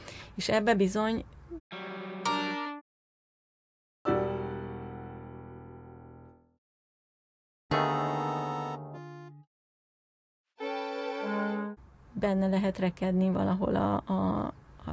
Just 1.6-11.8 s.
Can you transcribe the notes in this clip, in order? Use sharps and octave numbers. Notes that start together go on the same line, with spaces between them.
F#3 G3
D4 A#4 D6
E1 G3 F#4 G4 D5 E6
D#2 D3 D#3 A3 B3 G#4 A4 A#5
F4
C#4 A4 B4 G5 A5
G#3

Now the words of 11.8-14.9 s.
benne lehet rekedni valahol a, a,